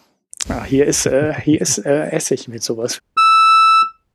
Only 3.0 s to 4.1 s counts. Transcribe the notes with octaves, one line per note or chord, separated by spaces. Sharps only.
E6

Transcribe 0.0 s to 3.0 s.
Ja, hier ist, äh, hier ist äh, Essig mit sowas.